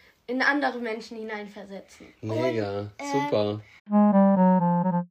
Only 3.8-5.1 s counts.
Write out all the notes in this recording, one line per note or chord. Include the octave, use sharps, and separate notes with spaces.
G#3
G3
F#3
F3
F#3
F3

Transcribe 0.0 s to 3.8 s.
in andere Menschen hineinversetzen. Mega, Und, äh, super.